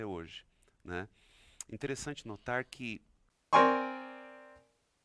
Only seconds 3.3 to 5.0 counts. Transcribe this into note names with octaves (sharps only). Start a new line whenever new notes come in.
C4 A#4 D5 G#5 C6 C#6